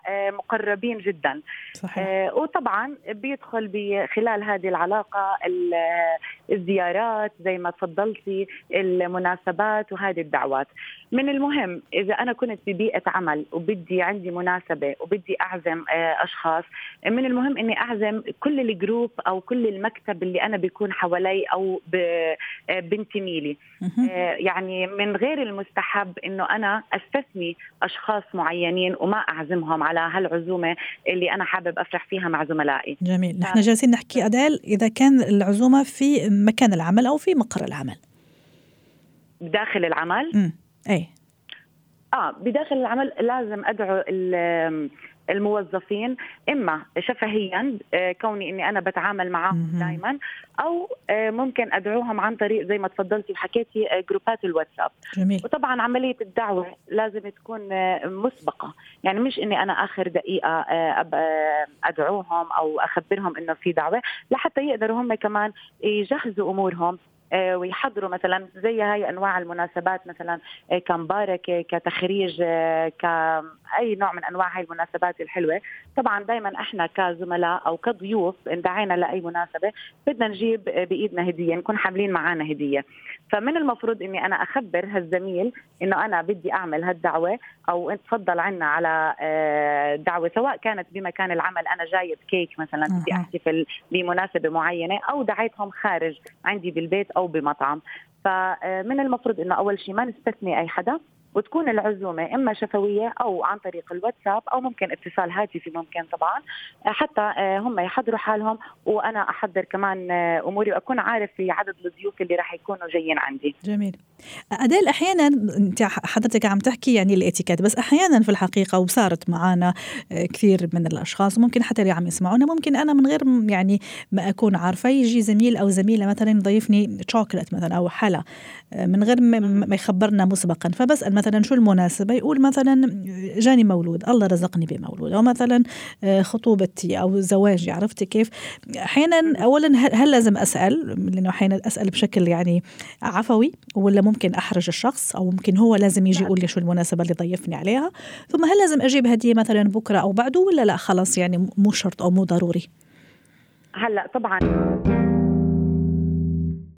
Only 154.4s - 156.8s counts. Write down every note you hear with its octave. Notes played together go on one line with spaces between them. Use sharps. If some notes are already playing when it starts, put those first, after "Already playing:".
B1 E2
E2 G3 A#3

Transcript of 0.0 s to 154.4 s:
آه، مقربين جدا. صحيح. آه، وطبعا بيدخل بخلال هذه العلاقة الزيارات زي ما تفضلتي المناسبات وهذه الدعوات. من المهم إذا أنا كنت ببيئة عمل وبدي عندي مناسبة وبدي أعزم آه، أشخاص من المهم إني أعزم كل الجروب أو كل المكتب اللي أنا بيكون حوالي أو بنتمي لي يعني من غير المستحب إنه أنا أستثني أشخاص معينين وما أعزمهم على هالعزومة اللي أنا حابب أفرح فيها مع زملائي. جميل. نحن جالسين نحكي ادال إذا كان العزومة في مكان العمل أو في مقر العمل. داخل العمل؟ امم أي. آه بداخل العمل لازم أدعو الموظفين إما شفهيا آه، كوني إني أنا بتعامل معهم دائما أو آه، ممكن أدعوهم عن طريق زي ما تفضلتي وحكيتي آه، جروبات الواتساب. جميل. وطبعا عملية الدعوة لازم تكون مسبقة. يعني مش إني أنا آخر دقيقة أدعوهم أو أخبرهم إنه في دعوة لحتى يقدروا هم كمان يجهزوا أمورهم. ويحضروا مثلا زي هاي أنواع المناسبات مثلا آه، كمباركه كتخريج كاي نوع من أنواع هاي المناسبات الحلوة. طبعا دائما إحنا كزملاء أو كضيوف ان دعينا لأي مناسبة بدنا نجيب بإيدنا هدية نكون حاملين معنا هدية. فمن المفروض إني أنا أخبر هالزميل إنه أنا بدي أعمل هالدعوة أو تفضل عنا على دعوة سواء كانت بمكان العمل أنا جايب كيك مثلا بدي أحتفل بمناسبة معينة أو دعيتهم خارج عندي بالبيت أو بمطعم. فمن المفروض إنه أول شيء ما نستثني أي حدا. وتكون العزومة إما شفوية أو عن طريق الواتساب أو ممكن اتصال هاتفي ممكن طبعا. حتى آه، هم يحضروا حالهم وأنا أحضر كمان آه، أموري وأكون عارف في عدد الضيوف اللي راح يكونوا جايين عندي. جميل. أديل أحيانا أنت حضرتك عم تحكي يعني الإتيكيت بس أحيانا في الحقيقة وصارت معنا آه، كثير من الأشخاص ممكن حتى اللي عم يسمعونا ممكن أنا من غير يعني ما أكون عارفة يجي زميل أو زميلة مثلا يضيفني شوكولات مثلا أو حلا من غير ما يخبرنا مسبقا. فبسأل مثلا شو المناسبة؟ يقول مثلا جاني مولود الله رزقني بمولود. أو مثلا آه، خطوبتي أو زواجي عرفتي كيف؟ أحيانا أولا هل لازم أسأل؟ لأنه أحيانا أسأل بشكل يعني عفوي ولا ممكن أحرج الشخص؟ أو ممكن هو لازم يجي يقول لي شو المناسبة اللي ضيفني عليها؟ ثم هل لازم أجيب هدية مثلا بكرة أو بعده؟ ولا لا خلاص يعني مو شرط أو مو ضروري؟ هلأ طبعا